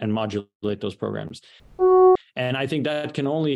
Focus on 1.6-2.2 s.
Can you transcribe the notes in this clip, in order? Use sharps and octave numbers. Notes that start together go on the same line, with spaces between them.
F#4